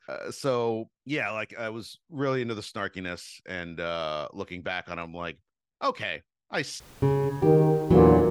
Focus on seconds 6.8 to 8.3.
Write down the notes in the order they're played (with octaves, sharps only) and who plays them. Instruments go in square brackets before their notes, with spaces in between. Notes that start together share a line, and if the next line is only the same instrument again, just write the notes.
[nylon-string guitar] C#3
[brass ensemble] D#3 [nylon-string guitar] G4
[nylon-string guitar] E2 E3 F#3 [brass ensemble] A#2 D3